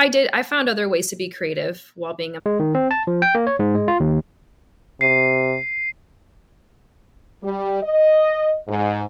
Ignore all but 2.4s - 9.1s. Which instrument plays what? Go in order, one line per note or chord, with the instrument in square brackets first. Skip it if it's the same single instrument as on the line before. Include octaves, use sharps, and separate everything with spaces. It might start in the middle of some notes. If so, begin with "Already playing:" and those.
[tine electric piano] G#3
D#3
C4
A5
F3
G5
A#3
C#5
G#2
G#3
F4
D#2
[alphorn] C3 [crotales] C7 D#7
[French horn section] G3
D#5
G#2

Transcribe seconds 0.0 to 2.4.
I did, I found other ways to be creative while being a